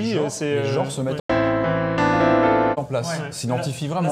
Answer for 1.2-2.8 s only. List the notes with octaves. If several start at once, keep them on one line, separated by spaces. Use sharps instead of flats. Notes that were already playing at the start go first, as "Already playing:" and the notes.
A1 C4 E4
E3
A1 B3 D4
F4
C4 E4
E3
F4 A4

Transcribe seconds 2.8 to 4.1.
en place, Ouais. s'identifient Là, vraiment.